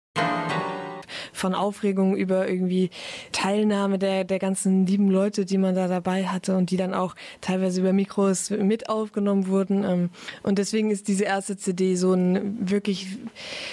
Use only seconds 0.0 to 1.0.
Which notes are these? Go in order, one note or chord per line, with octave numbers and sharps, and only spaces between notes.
E3 F3 G#3 A#3 D4 D#4
F#3 G3 B4 A#5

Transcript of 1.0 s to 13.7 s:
von Aufregung über irgendwie Teilnahme der, der ganzen lieben Leute, die man da dabei hatte und die dann auch teilweise über Mikros mit aufgenommen wurden. Ähm, und deswegen ist diese erste CD so ein wirklich